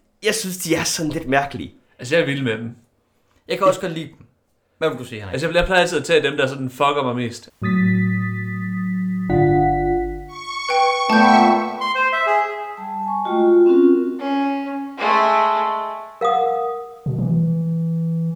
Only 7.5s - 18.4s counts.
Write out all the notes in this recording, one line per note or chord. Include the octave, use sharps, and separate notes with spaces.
A2 F#3 D#6 A6 B6
G1 D3 D4 F4 F#5 B6
C#6
B4 G5
A#2 A3 B3 E5 G5 A5 C#6 G6
C6
C5
E5
G#4
G3 A5
G#5 C#6
G#3 A3 F4 F#4 D#5 G5
F4
C4 C#4 F4 F#4 A#4
C#4
G#3 A3
A#4 F5 F#5 D#6
B2
E3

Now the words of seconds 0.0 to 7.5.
Jeg synes, de er sådan lidt mærkelige. Altså, jeg er vild med dem. Jeg kan også godt lide dem. Hvad vil du sige, Henrik? Altså, jeg, jeg plejer altid at tage dem, der sådan fucker mig mest.